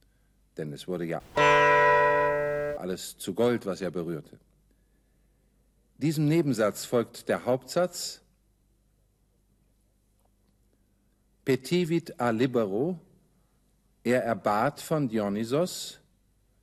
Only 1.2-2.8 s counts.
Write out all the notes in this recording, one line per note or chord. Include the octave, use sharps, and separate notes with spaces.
D3 B4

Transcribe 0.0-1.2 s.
denn es wurde ja